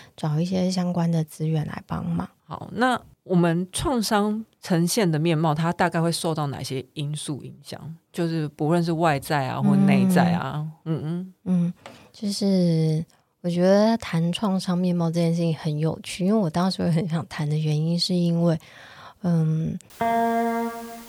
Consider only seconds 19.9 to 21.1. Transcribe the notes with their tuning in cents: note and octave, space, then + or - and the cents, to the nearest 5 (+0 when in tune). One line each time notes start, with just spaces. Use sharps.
A#3 -15